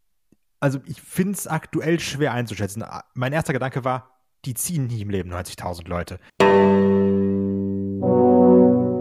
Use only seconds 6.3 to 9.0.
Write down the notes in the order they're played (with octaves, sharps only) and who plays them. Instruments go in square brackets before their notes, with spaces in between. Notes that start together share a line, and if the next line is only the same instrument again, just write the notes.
[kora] G2
[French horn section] B2 F#3 B3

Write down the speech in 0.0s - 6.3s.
also ich finde es aktuell schwer einzuschätzen. Mein erster Gedanke war, die ziehen nie im Leben 90.000 Leute.